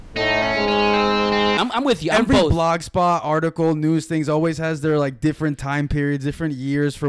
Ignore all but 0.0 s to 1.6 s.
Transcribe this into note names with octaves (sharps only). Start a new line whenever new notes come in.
A2 A3 D#4
C#4
G#2 G#3
C#4
C4
C4